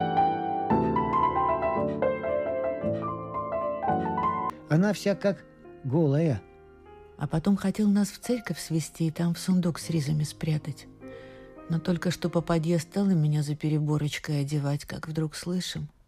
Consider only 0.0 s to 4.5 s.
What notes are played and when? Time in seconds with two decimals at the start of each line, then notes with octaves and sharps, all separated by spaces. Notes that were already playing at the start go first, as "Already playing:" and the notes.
Already playing: G2 E3 A3 F#5 G5
0.17 G5
0.70 D2 C3 E3 A3 A5
0.96 B5
1.13 C6
1.23 B5
1.36 G5
1.49 E5
1.62 E5
1.76 F#2 D3 A3 D5
2.02 C5
2.23 E5
2.28 D5
2.46 E5
2.64 E5
2.81 A2 E3 A3 D5
3.02 D6
3.08 C6
3.34 C6
3.52 E5
3.61 D5
3.83 G5
3.87 F#2 E3 A3 F#5
4.05 A5
4.17 B5
4.23 C6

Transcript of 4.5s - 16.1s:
Она вся как голая». А потом хотел нас в церковь свести и там в сундук с ризами спрятать. Но только что попадья стала меня за переборочкой одевать, как вдруг слышим,